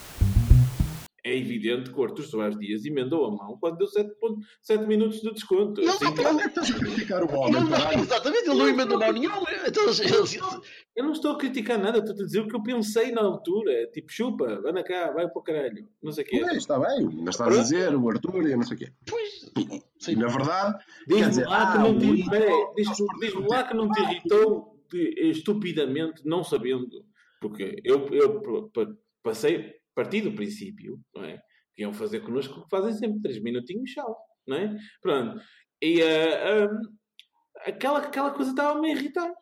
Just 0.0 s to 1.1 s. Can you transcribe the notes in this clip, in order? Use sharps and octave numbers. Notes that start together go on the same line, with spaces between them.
G2
A#2
B2
D#3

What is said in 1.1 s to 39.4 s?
É evidente que o Artur Soares Dias emendou a mão quando deu 7, minutos de desconto. Não, Assim, não, Onde é que estás a criticar o homem, Não, não, caralho? exatamente, ele não emendou mal nenhum. Então, eu não estou a criticar nada, estou a dizer o que eu pensei na altura. Tipo, chupa, anda cá, vai para o caralho. Não sei o quê. Pois, está bem, ainda estás a dizer o Arthur e não sei o quê. Pois, Sim. na verdade, quer Diz-me dizer, lá, que ah, não te, diz-me lá que não te irritou estupidamente, não sabendo. Porque eu, eu pa- pa- passei, parti do princípio, não é? Que iam fazer connosco o que fazem sempre, três minutinhos, tchau, não é? Pronto. E ah, ah, aquela, aquela coisa estava-me a irritar.